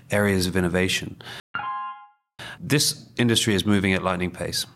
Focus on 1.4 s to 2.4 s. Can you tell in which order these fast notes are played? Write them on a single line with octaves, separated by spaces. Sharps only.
F6 G#5 C6